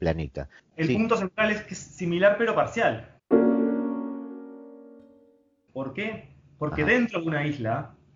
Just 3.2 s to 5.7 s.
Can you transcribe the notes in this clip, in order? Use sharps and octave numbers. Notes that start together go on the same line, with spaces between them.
A#3 C#4 D4 F#4